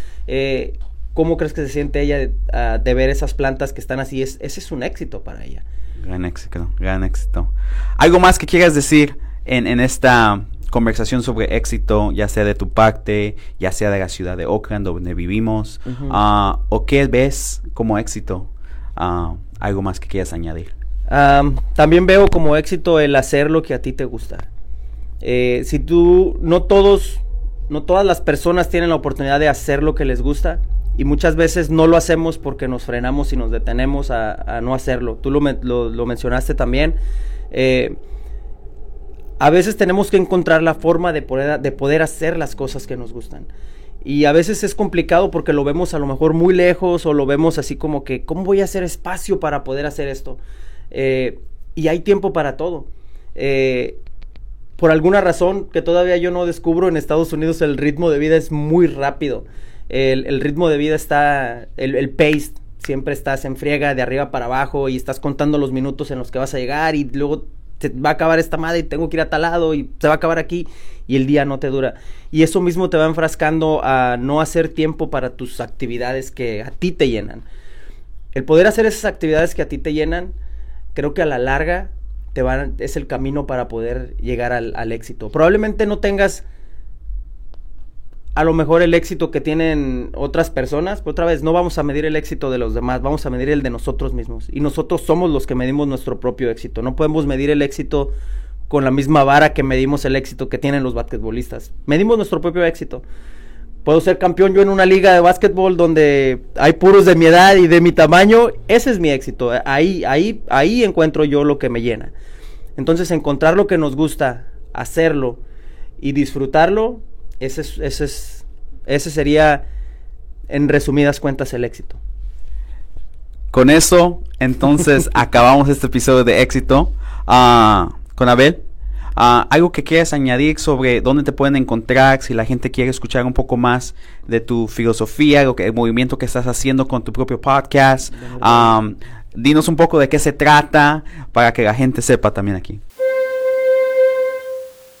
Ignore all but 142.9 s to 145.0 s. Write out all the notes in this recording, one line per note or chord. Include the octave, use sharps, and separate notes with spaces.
C5
C5